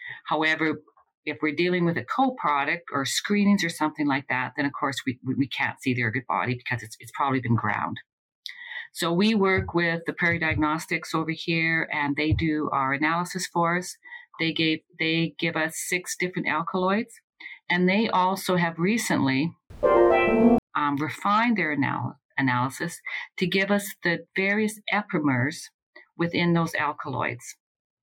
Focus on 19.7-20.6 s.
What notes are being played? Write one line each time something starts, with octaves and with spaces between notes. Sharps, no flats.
G4 A#4 C5 D5
F4 A#5
E5 G5
A3 A#3
A#3 B3